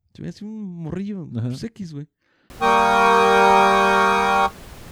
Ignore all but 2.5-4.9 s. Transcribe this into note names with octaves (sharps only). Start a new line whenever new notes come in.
G3 A#3 A#4 G5 C#6 D#6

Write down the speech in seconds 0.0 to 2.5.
Se veía así un morrillo, pues X, güey.